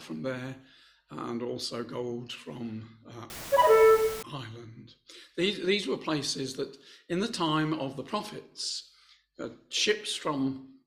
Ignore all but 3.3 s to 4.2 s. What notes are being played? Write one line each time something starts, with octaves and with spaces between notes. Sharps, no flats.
C#5
B5
D#5
A4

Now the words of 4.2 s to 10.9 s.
Ireland. These, these were places that, in the time of the prophets, uh, ships from